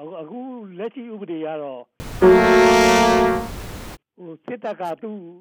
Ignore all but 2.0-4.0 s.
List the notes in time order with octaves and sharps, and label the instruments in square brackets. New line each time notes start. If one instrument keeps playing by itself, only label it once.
[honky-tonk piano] F#3 [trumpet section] A3 A#3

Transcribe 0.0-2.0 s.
အခုလက်ရှိဥပဒေကတော့